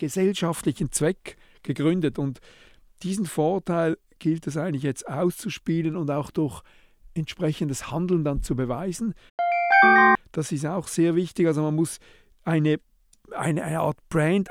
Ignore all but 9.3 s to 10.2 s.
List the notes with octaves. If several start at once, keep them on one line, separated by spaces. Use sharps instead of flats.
F5
D7
G5 G6 C#7
A3 F#4 G5 D6
C6 A#6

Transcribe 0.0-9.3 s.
gesellschaftlichen Zweck gegründet und diesen Vorteil gilt es eigentlich jetzt auszuspielen und auch durch entsprechendes Handeln dann zu beweisen.